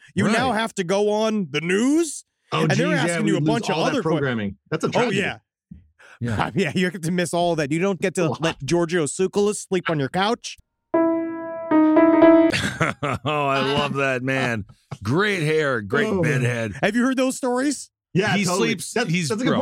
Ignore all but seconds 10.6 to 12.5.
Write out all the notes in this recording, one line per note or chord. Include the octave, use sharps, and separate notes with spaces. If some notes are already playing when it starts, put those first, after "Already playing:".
E4
D#4
E4
D#4
E4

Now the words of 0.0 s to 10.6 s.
You Right. now have to go on the news. Oh, And they're asking yeah, you a bunch of that other que- programming. That's a Oh yeah, Yeah. yeah. You have to miss all of that. You don't get to let Giorgio Tsoukalos sleep on your couch.